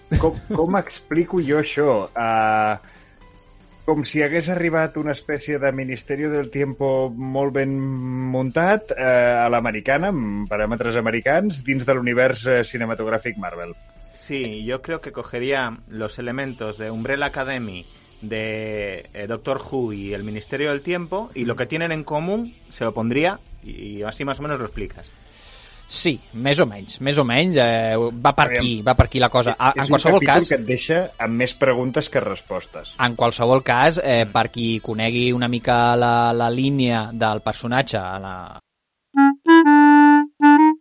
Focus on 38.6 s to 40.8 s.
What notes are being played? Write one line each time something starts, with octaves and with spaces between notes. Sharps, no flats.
C#4
E4
D4
D4
D#4